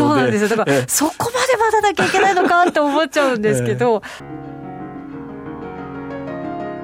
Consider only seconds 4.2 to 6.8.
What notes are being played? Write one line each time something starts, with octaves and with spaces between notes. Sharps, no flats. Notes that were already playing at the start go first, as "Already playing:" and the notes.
Already playing: C#2
D#3
C#4
F#3
G#2
C#3
D#2
G#3
D#2
F#3 A#4
C#3 G#4
C#4 A#4
C#3 C#5
F3 D#5
G#2 F5
G#3 D#5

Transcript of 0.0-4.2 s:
そうなんですよ。だから、そこまで待たなきゃいけないのかって思っちゃうんですけど、